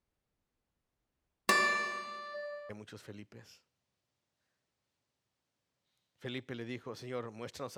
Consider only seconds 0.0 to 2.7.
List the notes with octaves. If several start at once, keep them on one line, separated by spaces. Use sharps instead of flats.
D5